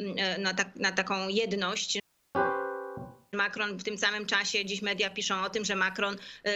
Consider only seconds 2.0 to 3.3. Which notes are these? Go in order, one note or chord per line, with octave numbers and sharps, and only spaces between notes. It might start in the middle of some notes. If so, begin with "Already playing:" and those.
C#4 G4 B4 C5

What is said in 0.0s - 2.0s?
na, ta, na taką jedność.